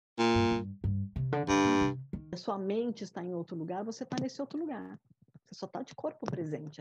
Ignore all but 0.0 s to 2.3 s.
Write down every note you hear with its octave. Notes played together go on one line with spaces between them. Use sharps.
A#2
G2
G2
G2
C3
D3
G2 D3
A#2
C3
D#3